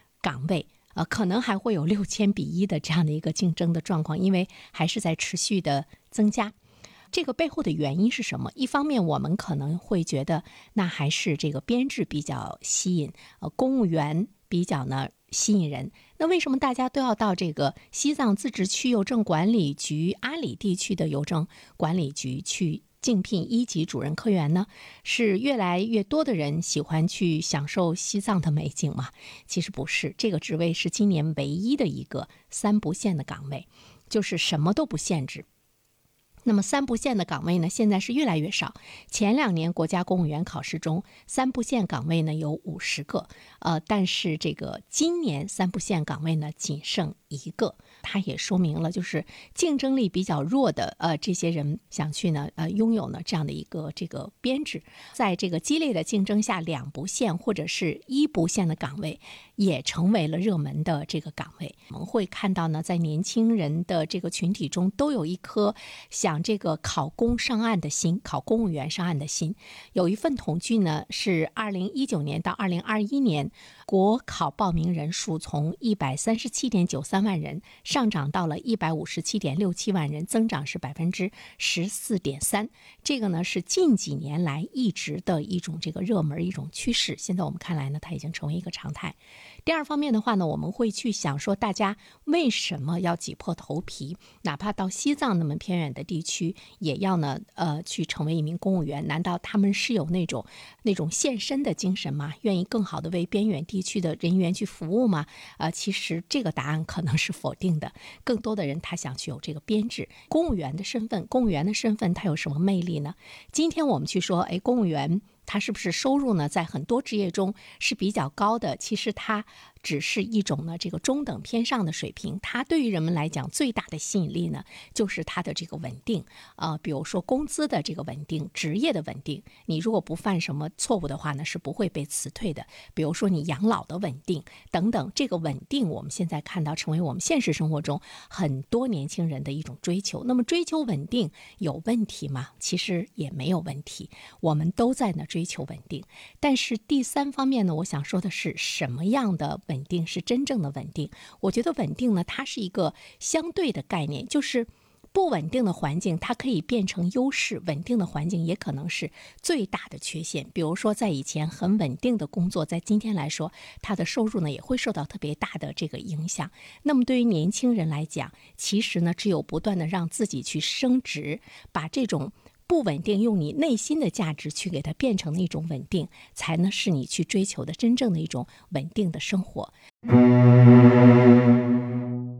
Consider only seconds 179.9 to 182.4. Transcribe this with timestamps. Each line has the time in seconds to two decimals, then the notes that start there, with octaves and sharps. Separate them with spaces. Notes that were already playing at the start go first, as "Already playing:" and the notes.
180.07 B2 B3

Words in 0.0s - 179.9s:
岗位，呃，可能还会有六千比一的这样的一个竞争的状况，因为还是在持续的增加。这个背后的原因是什么？一方面，我们可能会觉得那还是这个编制比较吸引，呃，公务员比较呢。吸引人，那为什么大家都要到这个西藏自治区邮政管理局阿里地区的邮政管理局去竞聘一级主任科员呢？是越来越多的人喜欢去享受西藏的美景吗？其实不是，这个职位是今年唯一的一个三不限的岗位，就是什么都不限制。那么三不限的岗位呢，现在是越来越少。前两年国家公务员考试中，三不限岗位呢有五十个，呃，但是这个今年三不限岗位呢仅剩一个。它也说明了，就是竞争力比较弱的呃这些人想去呢呃拥有呢这样的一个这个编制，在这个激烈的竞争下，两不限或者是一不限的岗位也成为了热门的这个岗位。我们会看到呢，在年轻人的这个群体中，都有一颗想。这个考公上岸的心，考公务员上岸的心，有一份统计呢，是二零一九年到二零二一年国考报名人数从一百三十七点九三万人上涨到了一百五十七点六七万人，增长是百分之十四点三。这个呢是近几年来一直的一种这个热门一种趋势。现在我们看来呢，它已经成为一个常态。第二方面的话呢，我们会去想说，大家为什么要挤破头皮，哪怕到西藏那么偏远的地。区也要呢，呃，去成为一名公务员？难道他们是有那种那种献身的精神吗？愿意更好的为边远地区的人员去服务吗？啊，其实这个答案可能是否定的。更多的人他想去有这个编制，公务员的身份，公务员的身份他有什么魅力呢？今天我们去说，哎，公务员。他是不是收入呢？在很多职业中是比较高的。其实它只是一种呢，这个中等偏上的水平。它对于人们来讲最大的吸引力呢，就是它的这个稳定啊，比如说工资的这个稳定，职业的稳定。你如果不犯什么错误的话呢，是不会被辞退的。比如说你养老的稳定等等，这个稳定我们现在看到成为我们现实生活中很多年轻人的一种追求。那么追求稳定有问题吗？其实也没有问题，我们都在呢。追追求稳定，但是第三方面呢，我想说的是，什么样的稳定是真正的稳定？我觉得稳定呢，它是一个相对的概念，就是不稳定的环境，它可以变成优势；稳定的环境也可能是最大的缺陷。比如说，在以前很稳定的工作，在今天来说，他的收入呢也会受到特别大的这个影响。那么，对于年轻人来讲，其实呢，只有不断的让自己去升职，把这种。不稳定，用你内心的价值去给它变成那种稳定，才能是你去追求的真正的一种稳定的生活。